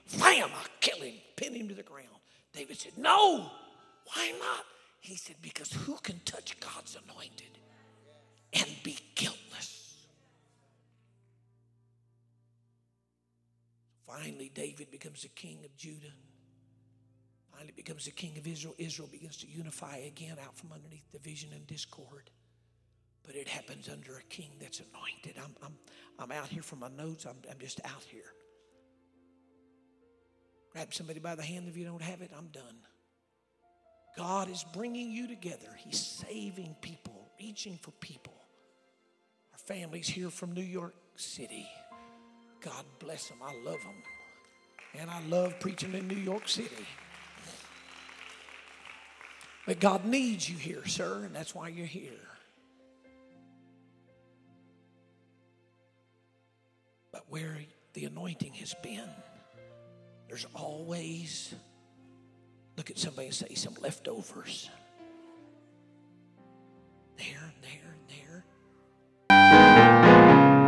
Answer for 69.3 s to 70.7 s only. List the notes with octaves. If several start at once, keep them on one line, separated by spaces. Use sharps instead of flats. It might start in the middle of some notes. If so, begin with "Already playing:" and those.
Already playing: G2 G5
D#3 G#3 B3
A#2
F3 G#3 B3
C#3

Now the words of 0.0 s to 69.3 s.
Bam! I'll kill him, pin him to the ground. David said, No. Why not? He said, Because who can touch God's anointed and be guiltless? Finally, David becomes the king of Judah. Finally, becomes the king of Israel. Israel begins to unify again out from underneath division and discord. But it happens under a king that's anointed. I'm, I'm, I'm out here from my notes, I'm, I'm just out here. Grab somebody by the hand if you don't have it, I'm done. God is bringing you together. He's saving people, reaching for people. Our family's here from New York City. God bless them. I love them. And I love preaching in New York City. But God needs you here, sir, and that's why you're here. But where the anointing has been, there's always Look at somebody and say some leftovers. There, there, there,